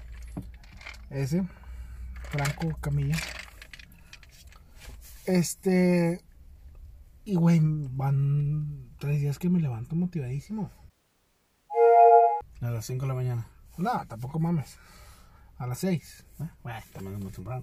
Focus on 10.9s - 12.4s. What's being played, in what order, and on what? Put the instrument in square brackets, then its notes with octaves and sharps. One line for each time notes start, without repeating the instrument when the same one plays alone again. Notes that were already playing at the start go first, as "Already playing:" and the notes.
[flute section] A#4 F5 G#5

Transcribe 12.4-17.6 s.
A las 5 de la mañana. No, tampoco mames. A las 6. ¿Eh? Bueno, también es muy temprano.